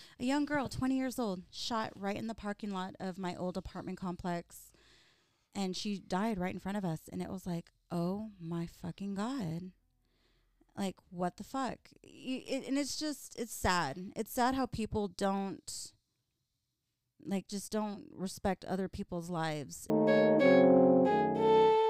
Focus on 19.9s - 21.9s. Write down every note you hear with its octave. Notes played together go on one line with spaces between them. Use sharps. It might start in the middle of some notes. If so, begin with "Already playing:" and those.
Already playing: D#2 D#3 A3 D#4
C#5
C#3 F#3 C4 C#5
F#2 D#3 A3 G#4
A4